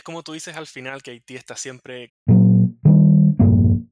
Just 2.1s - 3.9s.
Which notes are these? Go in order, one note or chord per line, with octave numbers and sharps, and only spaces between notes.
A#2 F#3
D#3 G3 D4
E1 A#1 G2 A#3